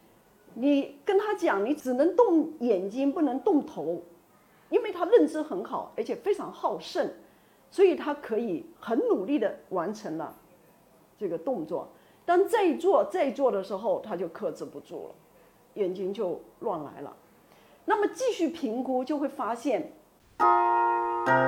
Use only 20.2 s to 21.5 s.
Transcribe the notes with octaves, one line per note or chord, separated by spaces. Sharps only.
F4 G#4 A#4
C3 A#4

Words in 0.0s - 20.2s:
你跟他讲，你只能动眼睛，不能动头，因为他认知很好，而且非常好胜，所以他可以很努力的完成了这个动作。当再做再做的时候，他就克制不住了，眼睛就乱来了。那么继续评估就会发现，